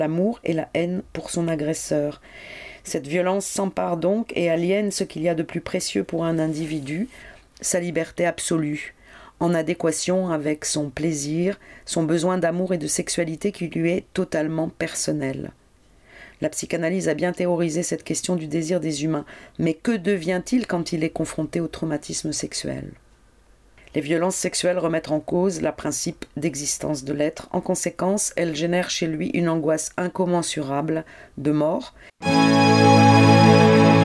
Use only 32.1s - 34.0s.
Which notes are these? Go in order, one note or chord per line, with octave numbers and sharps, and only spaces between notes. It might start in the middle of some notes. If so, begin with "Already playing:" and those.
A2 E3 A3 C#4 G#5
G#5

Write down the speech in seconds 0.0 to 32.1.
l'amour et la haine pour son agresseur. Cette violence s'empare donc et aliène ce qu'il y a de plus précieux pour un individu, sa liberté absolue, en adéquation avec son plaisir, son besoin d'amour et de sexualité qui lui est totalement personnel. La psychanalyse a bien théorisé cette question du désir des humains, mais que devient-il quand il est confronté au traumatisme sexuel? Les violences sexuelles remettent en cause le principe d'existence de l'être. En conséquence, elles génèrent chez lui une angoisse incommensurable de mort